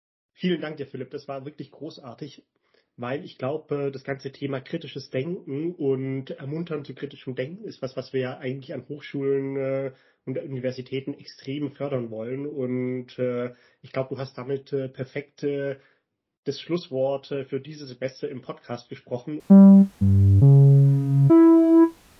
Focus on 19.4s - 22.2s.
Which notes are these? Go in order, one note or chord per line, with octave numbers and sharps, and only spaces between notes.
G3
G2
C#3
E4